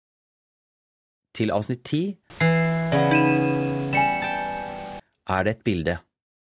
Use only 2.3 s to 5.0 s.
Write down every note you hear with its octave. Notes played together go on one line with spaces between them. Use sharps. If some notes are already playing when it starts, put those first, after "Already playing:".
E3 C7
C#3 B3 D5
D#4 D#7 E7
G3 G#5 C#7 E7
G5 A5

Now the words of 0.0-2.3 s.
Til avsnitt ti